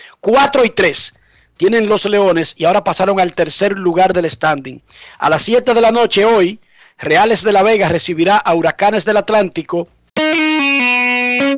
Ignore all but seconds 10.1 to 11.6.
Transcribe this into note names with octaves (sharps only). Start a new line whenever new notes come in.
D#4
E4
D#4
C#4
B3
C#4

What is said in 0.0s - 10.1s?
4 y 3 tienen los Leones y ahora pasaron al tercer lugar del standing. A las 7 de la noche hoy, Reales de la Vega recibirá a Huracanes del Atlántico